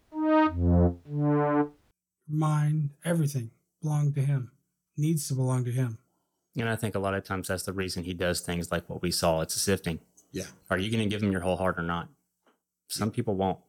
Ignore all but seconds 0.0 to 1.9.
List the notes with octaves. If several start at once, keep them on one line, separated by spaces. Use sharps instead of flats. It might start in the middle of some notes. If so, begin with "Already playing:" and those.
D#4
F2
D3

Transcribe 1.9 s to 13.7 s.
your mind, everything belong to him. Needs to belong to him. And I think a lot of times that's the reason he does things like what we saw. It's a sifting. yeah. Are you going to give him your whole heart or not? Some people won't.